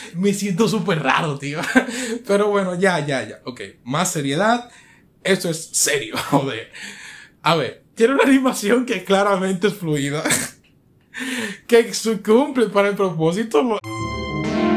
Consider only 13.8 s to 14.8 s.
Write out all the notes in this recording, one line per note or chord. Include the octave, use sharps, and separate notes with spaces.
A2 C6
D2 A#2 C#3 F#3
G#3 G4
D3 G3 G#3 D#4
E2 D#3 A3
F4